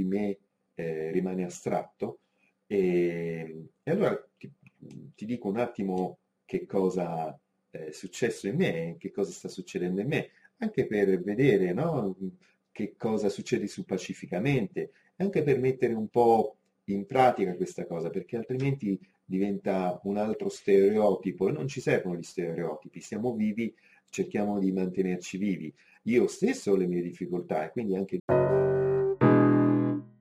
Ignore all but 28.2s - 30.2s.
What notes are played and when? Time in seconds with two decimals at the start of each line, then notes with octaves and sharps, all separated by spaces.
28.29 F#1 F#4 B4 D#5
28.49 G4
29.21 B2 E3 G#3 D4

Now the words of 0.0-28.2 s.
me, eh, rimane astratto. E, e allora ti, ti, dico un attimo che cosa è successo in me, che cosa sta succedendo in me, anche per vedere no, che cosa succede su pacificamente, anche per mettere un po' in pratica questa cosa, perché altrimenti diventa un altro stereotipo e non ci servono gli stereotipi, siamo vivi, cerchiamo di mantenerci vivi. Io stesso ho le mie difficoltà e quindi è anche